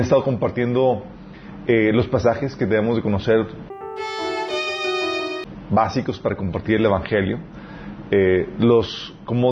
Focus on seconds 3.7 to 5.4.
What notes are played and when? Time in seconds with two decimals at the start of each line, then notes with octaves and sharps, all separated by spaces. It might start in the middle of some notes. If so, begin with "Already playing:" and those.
Already playing: G4
3.81 A4
3.98 G4 A4
4.19 E4
4.24 F#4
4.50 F#4 D#5
4.67 G4
4.84 F#4
5.02 E4
5.19 D#4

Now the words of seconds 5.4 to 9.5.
básicos para compartir el evangelio. Eh, los cómo